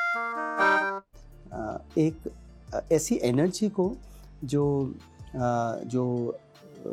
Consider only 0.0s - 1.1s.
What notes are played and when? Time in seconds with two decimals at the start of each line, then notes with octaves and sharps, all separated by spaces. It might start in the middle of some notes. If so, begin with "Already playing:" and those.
Already playing: F5
0.15 A#3
0.36 D#4
0.58 G3 G5
0.80 G3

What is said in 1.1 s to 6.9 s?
एक ऐसी एनर्जी को जो जो